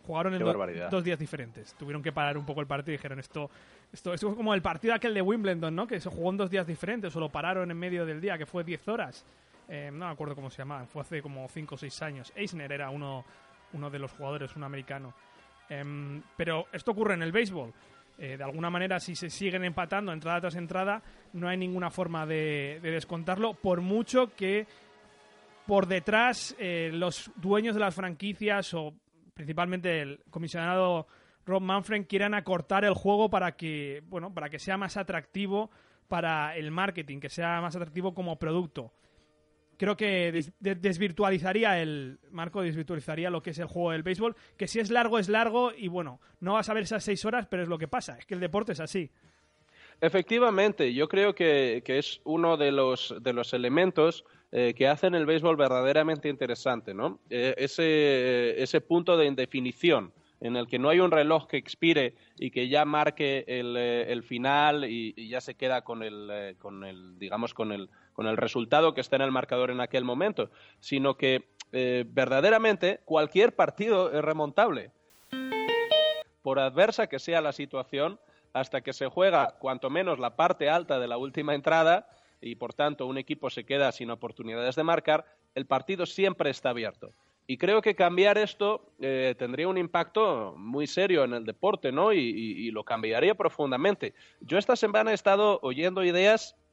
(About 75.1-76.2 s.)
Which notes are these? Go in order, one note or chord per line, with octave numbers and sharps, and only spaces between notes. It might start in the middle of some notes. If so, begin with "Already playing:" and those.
C4
A4
A#4
D#5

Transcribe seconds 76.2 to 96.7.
por adversa que sea la situación, hasta que se juega cuanto menos la parte alta de la última entrada y por tanto un equipo se queda sin oportunidades de marcar, el partido siempre está abierto. Y creo que cambiar esto eh, tendría un impacto muy serio en el deporte, ¿no? Y, y- y lo cambiaría profundamente. Yo esta semana he estado oyendo ideas